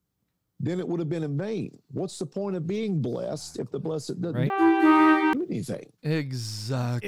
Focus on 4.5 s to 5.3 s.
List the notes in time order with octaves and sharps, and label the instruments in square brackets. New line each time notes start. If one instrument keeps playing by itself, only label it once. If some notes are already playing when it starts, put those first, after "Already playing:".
Already playing: [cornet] G4
[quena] E4
D#4